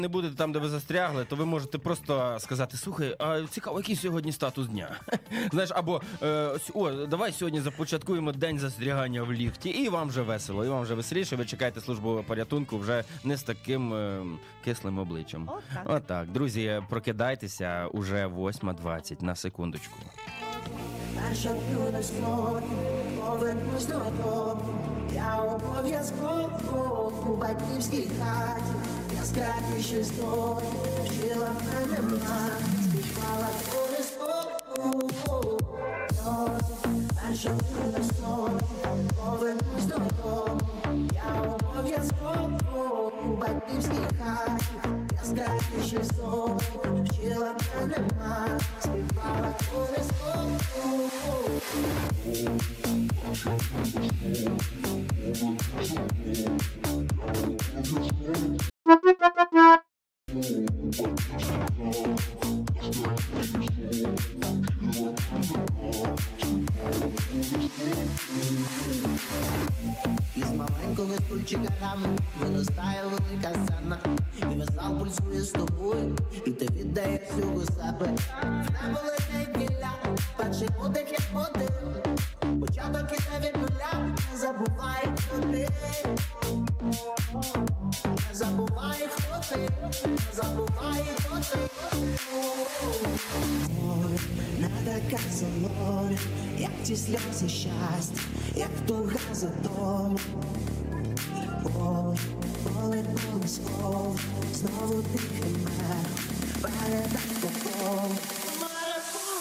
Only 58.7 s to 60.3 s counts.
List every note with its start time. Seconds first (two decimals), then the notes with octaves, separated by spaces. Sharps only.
58.89 E4
59.05 F#4
59.22 F4
59.37 F4
59.55 E4